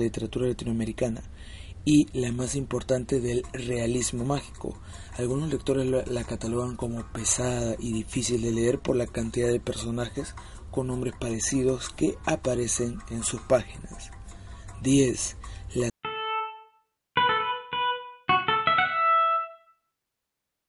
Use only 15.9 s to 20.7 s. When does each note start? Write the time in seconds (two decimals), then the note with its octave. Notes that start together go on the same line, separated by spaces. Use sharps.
16.05 A4
17.17 B4
17.29 A4
17.40 B4
17.73 B4
18.29 F#4
18.48 A4
18.67 E5
18.78 F#5
18.85 E5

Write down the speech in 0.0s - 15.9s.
literatura latinoamericana y la más importante del realismo mágico. Algunos lectores la, catalogan como pesada y difícil de leer por la cantidad de personajes con nombres parecidos que aparecen en sus páginas. 10. La